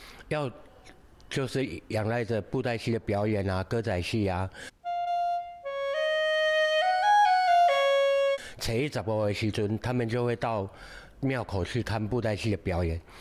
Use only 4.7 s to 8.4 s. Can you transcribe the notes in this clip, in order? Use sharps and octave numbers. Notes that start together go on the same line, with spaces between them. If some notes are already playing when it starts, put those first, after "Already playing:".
F5
F5
C#5
D#5
F#5
G#5
F#5
F5
C#5